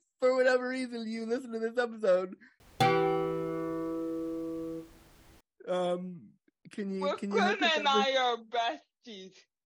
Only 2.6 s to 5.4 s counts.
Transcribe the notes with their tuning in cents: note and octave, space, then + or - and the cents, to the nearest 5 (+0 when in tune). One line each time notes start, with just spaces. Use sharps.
E3 -10 G4 -25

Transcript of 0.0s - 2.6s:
for whatever reason you listen to this episode,